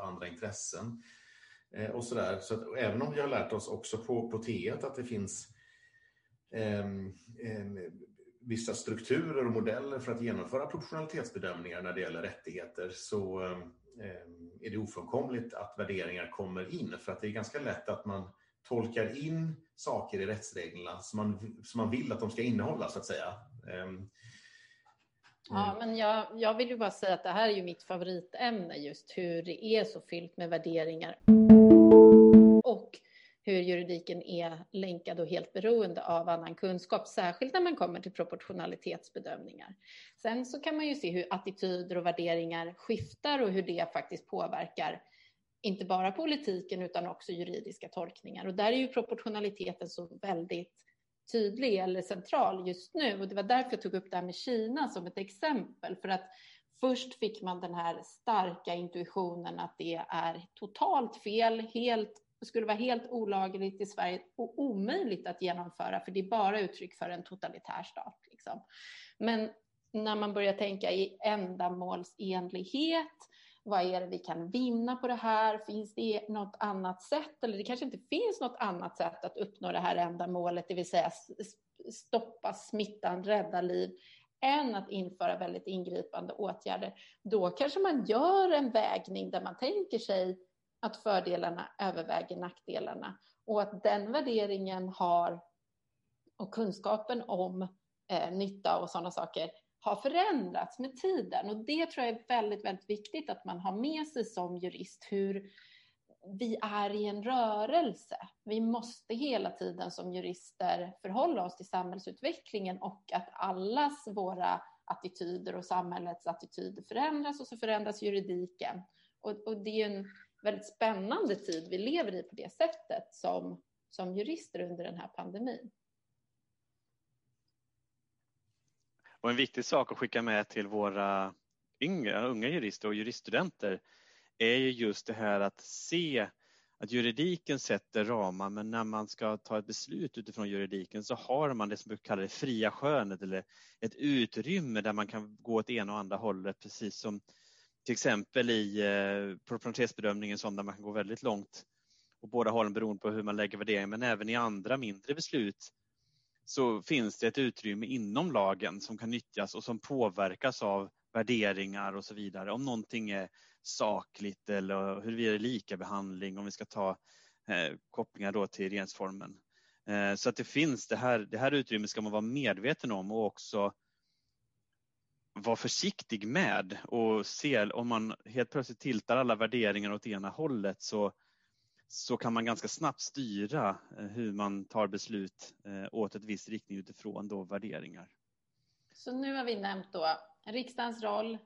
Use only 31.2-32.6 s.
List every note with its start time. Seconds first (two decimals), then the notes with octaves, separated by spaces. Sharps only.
31.28 A3
31.50 A3
31.70 E4
31.91 A4
32.12 A3
32.33 A3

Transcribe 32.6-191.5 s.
och hur juridiken är länkad och helt beroende av annan kunskap, särskilt när man kommer till proportionalitetsbedömningar. Sen så kan man ju se hur attityder och värderingar skiftar och hur det faktiskt påverkar inte bara politiken utan också juridiska tolkningar. Och där är ju proportionaliteten så väldigt tydlig eller central just nu. Och det var därför jag tog upp det här med Kina som ett exempel. För att först fick man den här starka intuitionen att det är totalt fel, helt det skulle vara helt olagligt i Sverige och omöjligt att genomföra, för det är bara uttryck för en totalitär stat. Liksom. Men när man börjar tänka i ändamålsenlighet, vad är det vi kan vinna på det här? Finns det något annat sätt? Eller det kanske inte finns något annat sätt att uppnå det här ändamålet, det vill säga stoppa smittan, rädda liv, än att införa väldigt ingripande åtgärder. Då kanske man gör en vägning där man tänker sig att fördelarna överväger nackdelarna och att den värderingen har och kunskapen om eh, nytta och sådana saker har förändrats med tiden. Och det tror jag är väldigt, väldigt viktigt att man har med sig som jurist, hur vi är i en rörelse. Vi måste hela tiden som jurister förhålla oss till samhällsutvecklingen och att allas våra attityder och samhällets attityder förändras och så förändras juridiken. Och, och det är en väldigt spännande tid vi lever i på det sättet som, som jurister under den här pandemin. Och en viktig sak att skicka med till våra yngre, unga jurister och juriststudenter är ju just det här att se att juridiken sätter ramar men när man ska ta ett beslut utifrån juridiken så har man det som brukar kallas det fria skönet eller ett utrymme där man kan gå åt ena och andra hållet precis som till exempel i eh, proportionalitetsbedömningen som där man kan gå väldigt långt. På båda hållen beroende på hur man lägger värderingen men även i andra mindre beslut så finns det ett utrymme inom lagen som kan nyttjas och som påverkas av värderingar och så vidare. Om någonting är sakligt eller hur vi är lika behandling om vi ska ta eh, kopplingar då till regeringsformen. Eh, så att det finns det här, det här utrymmet ska man vara medveten om och också vara försiktig med och se om man helt plötsligt tiltar alla värderingar åt ena hållet så, så kan man ganska snabbt styra eh, hur man tar beslut eh, åt ett visst riktning utifrån då värderingar. Så nu har vi nämnt då riksdagens roll,